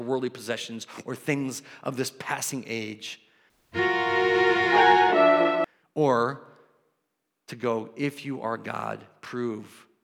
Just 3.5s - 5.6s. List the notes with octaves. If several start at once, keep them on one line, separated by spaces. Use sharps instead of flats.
F4 F#4 A#4
F#5 G#5 A#5
F3 D4 E5